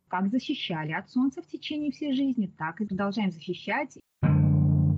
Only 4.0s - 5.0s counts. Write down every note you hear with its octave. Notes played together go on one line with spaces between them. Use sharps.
F#2 D3 F3 G#3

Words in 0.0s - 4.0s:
Как защищали от солнца в течение всей жизни, так и продолжаем защищать.